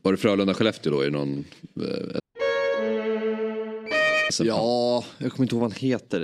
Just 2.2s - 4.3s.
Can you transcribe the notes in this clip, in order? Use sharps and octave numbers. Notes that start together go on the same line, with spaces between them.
A#4 C#5
A3
D#5 D7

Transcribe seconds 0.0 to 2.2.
Var det Frölunda-Skellefteå då i någon eh,